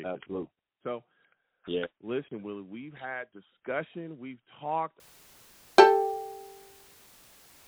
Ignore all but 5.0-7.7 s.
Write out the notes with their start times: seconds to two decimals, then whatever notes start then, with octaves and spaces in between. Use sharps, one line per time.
5.78 G4 A4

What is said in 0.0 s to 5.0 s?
Absolutely. So Yeah. listen, Willie, we've had discussion. We've talked.